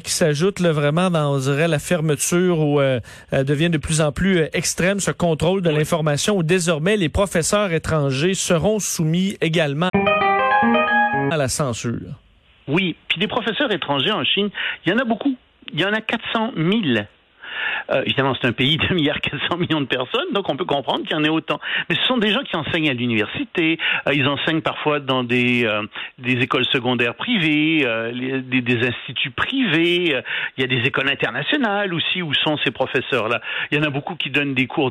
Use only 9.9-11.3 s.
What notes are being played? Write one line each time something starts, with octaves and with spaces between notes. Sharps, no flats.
G3
D#5
G4
C5
G#5
A#3
D#5
G#5
C#3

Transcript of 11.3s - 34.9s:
à la censure. Oui, puis des professeurs étrangers en Chine, il y en a beaucoup il y en a 400 000 euh, évidemment, c'est un pays de 2 milliards 400 millions de personnes, donc on peut comprendre qu'il y en ait autant. Mais ce sont des gens qui enseignent à l'université, euh, ils enseignent parfois dans des, euh, des écoles secondaires privées, les, des, des, instituts privés, il y a des écoles internationales aussi où sont ces professeurs-là. Il y en a beaucoup qui donnent des cours